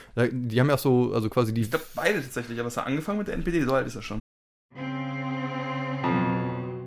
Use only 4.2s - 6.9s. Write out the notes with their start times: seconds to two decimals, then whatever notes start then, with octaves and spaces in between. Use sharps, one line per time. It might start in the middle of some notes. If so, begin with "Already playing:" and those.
4.73 C#3 C4
6.04 F2 B2 F#3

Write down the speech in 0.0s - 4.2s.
die haben ja auch so, also quasi die Ich glaube beide tatsächlich, aber es hat angefangen mit der NPD, so alt ist er schon.